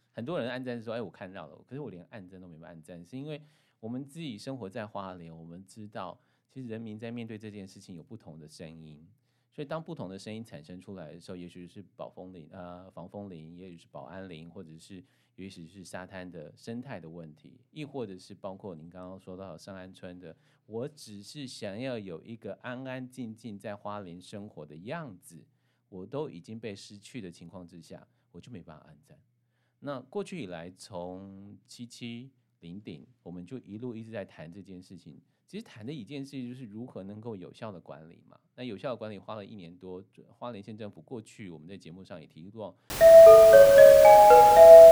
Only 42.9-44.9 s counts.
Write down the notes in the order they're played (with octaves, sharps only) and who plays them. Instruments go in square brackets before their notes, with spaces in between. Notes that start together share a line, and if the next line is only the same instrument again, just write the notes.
[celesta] E5
A4
C#5
D#5
G#5
B4
E5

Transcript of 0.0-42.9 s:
很多人按赞说哎我看到了，可是我连按赞都没按赞，是因为我们自己生活在花莲，我们知道其实人民在面对这件事情有不同的声音。所以，当不同的声音产生出来的时候，也许是保风林、呃防风林，也许是保安林，或者是也许是沙滩的生态的问题，亦或者是包括您刚刚说到上安村的，我只是想要有一个安安静静在花莲生活的样子，我都已经被失去的情况之下，我就没办法安在。那过去以来，从七七零顶，我们就一路一直在谈这件事情。其实谈的一件事就是如何能够有效的管理嘛。那有效的管理花了一年多，花莲县政府过去我们在节目上也提过，